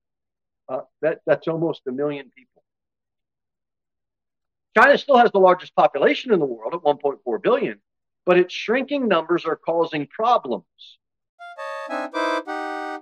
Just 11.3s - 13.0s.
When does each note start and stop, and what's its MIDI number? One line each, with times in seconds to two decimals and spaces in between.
11.40 11.52 77
11.58 11.86 73
11.58 11.86 75
11.58 11.86 81
11.90 12.05 60
11.90 12.05 62
11.90 12.05 63
11.90 12.05 76
11.90 12.05 80
12.14 12.38 63
12.14 12.38 64
12.14 12.38 71
12.14 12.38 72
12.14 12.38 86
12.47 12.95 63
12.47 12.95 67
12.47 12.95 78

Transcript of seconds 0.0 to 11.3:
Uh, that, that's almost a million people. China still has the largest population in the world at 1.4 billion, but its shrinking numbers are causing problems.